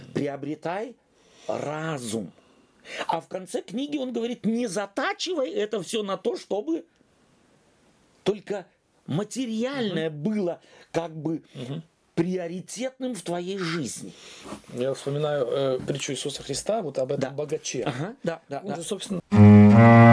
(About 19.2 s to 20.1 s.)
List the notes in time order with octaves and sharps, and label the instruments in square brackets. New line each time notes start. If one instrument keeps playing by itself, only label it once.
[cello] G#2
A#2